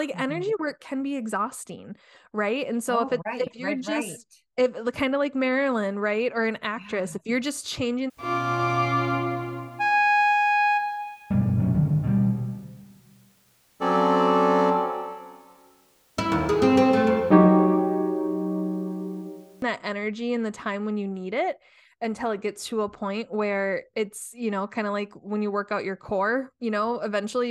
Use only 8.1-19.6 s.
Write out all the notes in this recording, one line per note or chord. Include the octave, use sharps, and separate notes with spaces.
B2 C#4 F4 D6
G#5
G2 B2 G3
D2 C3 F#3 C#4
G#1 D3 D#3 G#3
B2 G3
F#3 C4 C#4 A4 D5
E4
D#2
G#4
C4
C4
A3
F2
F#3 D#4 G4 C#5